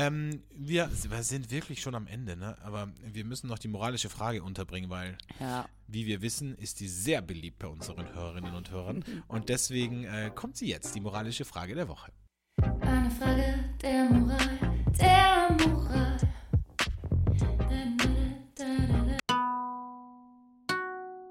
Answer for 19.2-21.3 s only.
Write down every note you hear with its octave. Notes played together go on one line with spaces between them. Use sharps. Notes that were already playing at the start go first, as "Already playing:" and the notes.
B3
F#4